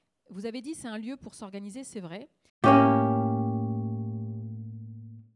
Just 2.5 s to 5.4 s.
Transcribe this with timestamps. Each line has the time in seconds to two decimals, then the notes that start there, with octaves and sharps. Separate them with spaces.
2.64 A2 A#3 C#4 G4